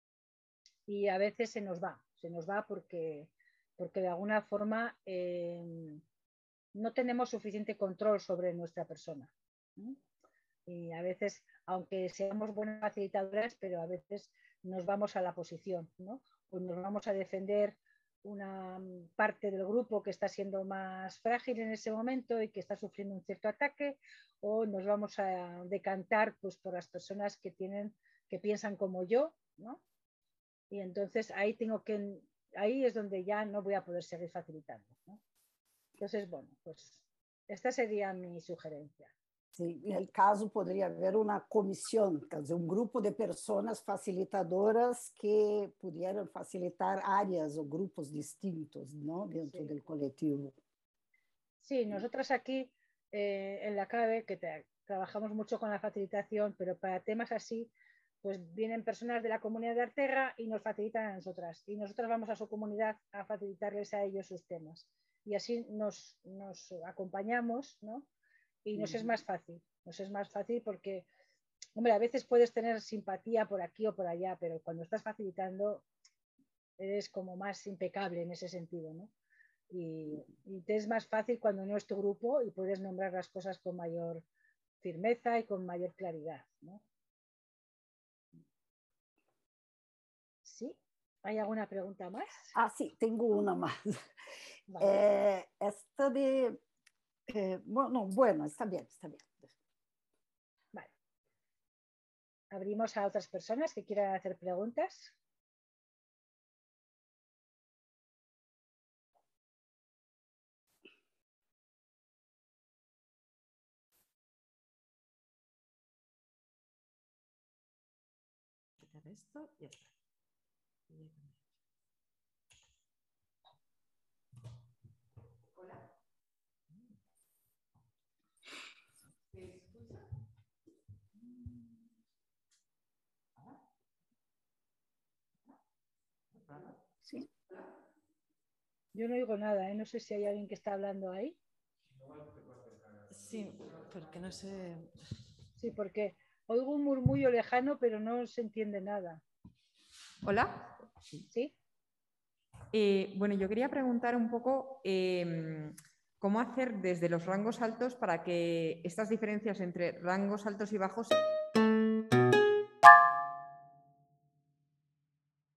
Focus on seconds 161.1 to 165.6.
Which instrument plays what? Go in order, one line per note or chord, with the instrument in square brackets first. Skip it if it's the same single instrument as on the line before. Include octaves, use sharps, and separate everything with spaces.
[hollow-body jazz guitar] D#5
A3
B2
G#4
[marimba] F5 G#5 C6 D6 G#6 A6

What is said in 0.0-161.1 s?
Y a veces se nos va, se nos va porque porque de alguna forma eh, no tenemos suficiente control sobre nuestra persona. Y a veces, aunque seamos buenas facilitadoras, pero a veces nos vamos a la posición, ¿no? O nos vamos a defender una parte del grupo que está siendo más frágil en ese momento y que está sufriendo un cierto ataque, o nos vamos a decantar pues, por las personas que, tienen, que piensan como yo, ¿no? Y entonces ahí tengo que, ahí es donde ya no voy a poder seguir facilitando. Entonces, bueno, pues esta sería mi sugerencia. Sí, en el caso podría haber una comisión, un grupo de personas facilitadoras que pudieran facilitar áreas o grupos distintos ¿no? dentro del colectivo. Sí, nosotras aquí eh, en la CABE, que trabajamos mucho con la facilitación, pero para temas así, pues vienen personas de la comunidad de Arterra y nos facilitan a nosotras. Y nosotras vamos a su comunidad a facilitarles a ellos sus temas. Y así nos, nos acompañamos, ¿no? Y nos es más fácil. Nos es más fácil porque, hombre, a veces puedes tener simpatía por aquí o por allá, pero cuando estás facilitando eres como más impecable en ese sentido, ¿no? Y, te es más fácil cuando no es tu grupo y puedes nombrar las cosas con mayor firmeza y con mayor claridad, ¿no? ¿Sí? ¿Hay alguna pregunta más? Ah, sí, tengo una más. Eh, esta de eh, bueno, bueno, está bien, está bien. Vale. Abrimos a otras personas que quieran hacer preguntas. esto y está. Yo no oigo nada, ¿eh? no sé si hay alguien que está hablando ahí. Sí, porque no sé. Sí, porque oigo un murmullo lejano, pero no se entiende nada. Hola. Sí. Eh, bueno, yo quería preguntar un poco em, cómo hacer desde los rangos altos para que estas diferencias entre rangos altos y bajos